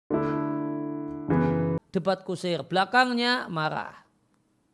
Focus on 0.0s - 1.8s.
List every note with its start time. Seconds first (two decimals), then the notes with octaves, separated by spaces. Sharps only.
0.10 D3 A3 E4
1.28 F#2 C#3 E3 B3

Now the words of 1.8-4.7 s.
debat kusir. Belakangnya marah.